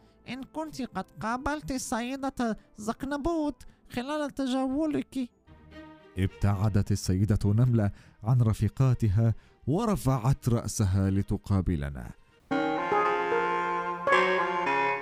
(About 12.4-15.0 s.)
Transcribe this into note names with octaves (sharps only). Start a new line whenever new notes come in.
D#3 C#4
F3
G#4
F3
A#4
C#5
F#3 C5
F3
C#3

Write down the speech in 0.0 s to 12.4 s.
إن كنت قد قابلت السيدة زقنبوت خلال تجولك؟ ابتعدت السيدة نملة عن رفيقاتها ورفعت رأسها لتقابلنا.